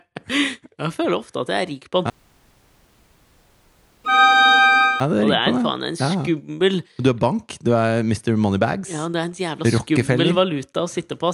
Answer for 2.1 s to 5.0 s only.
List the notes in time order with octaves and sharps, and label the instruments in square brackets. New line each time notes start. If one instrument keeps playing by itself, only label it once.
[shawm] G5 [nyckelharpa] D#6